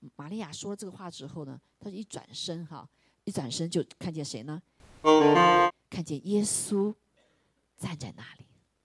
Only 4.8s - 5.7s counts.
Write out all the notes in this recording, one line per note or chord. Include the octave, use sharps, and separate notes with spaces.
D#3
D3
F3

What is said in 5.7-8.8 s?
看见耶稣站在那里。